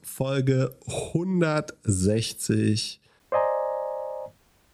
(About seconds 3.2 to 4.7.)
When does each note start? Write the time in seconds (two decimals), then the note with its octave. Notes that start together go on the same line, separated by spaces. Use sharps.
3.32 C5 D5 D#5 G#5 A#5